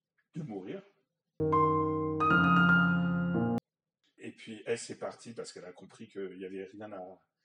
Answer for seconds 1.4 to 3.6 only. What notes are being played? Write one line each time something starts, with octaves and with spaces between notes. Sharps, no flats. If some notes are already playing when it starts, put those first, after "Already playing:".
Already playing: F#2 D#3
C6
D#6
F2 C#3 F3 F6
D#6
F6
F6
A#2 F3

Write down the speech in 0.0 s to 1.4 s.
de mourir.